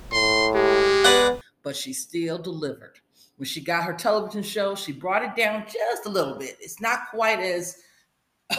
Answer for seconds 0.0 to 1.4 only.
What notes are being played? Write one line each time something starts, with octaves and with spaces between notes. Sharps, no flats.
A2 C6
G#3 G4
B3 B4 D5 F#5